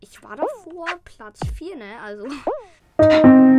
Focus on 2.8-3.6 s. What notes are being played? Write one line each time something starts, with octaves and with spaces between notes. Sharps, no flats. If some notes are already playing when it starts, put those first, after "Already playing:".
D#4
C4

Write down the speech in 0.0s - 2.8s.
ich war davor Platz 4, ne? Also,